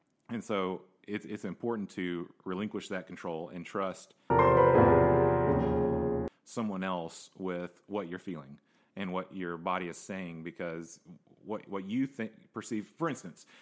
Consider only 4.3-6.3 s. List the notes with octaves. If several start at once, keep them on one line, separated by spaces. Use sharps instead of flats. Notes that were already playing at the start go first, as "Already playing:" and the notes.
Already playing: E2 C3 F3 A4 A#4 A5 A#5
C5 C6
B4 B5
E2 C3 F3 G#4 G#5
D#2 C#3 F3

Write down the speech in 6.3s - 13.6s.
someone else with what you're feeling and what your body is saying because what what you think perceive for instance